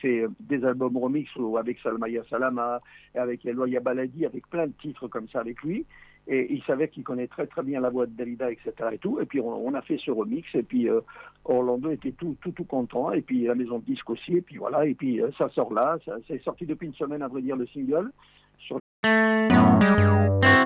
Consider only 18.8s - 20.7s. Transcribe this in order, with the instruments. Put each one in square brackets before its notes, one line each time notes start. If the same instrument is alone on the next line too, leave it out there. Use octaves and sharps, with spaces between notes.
[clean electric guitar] A3
[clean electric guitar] F#2 A2 [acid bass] B3
[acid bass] G3 [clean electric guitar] G#3
[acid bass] G2
[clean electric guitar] C4 E4 F#4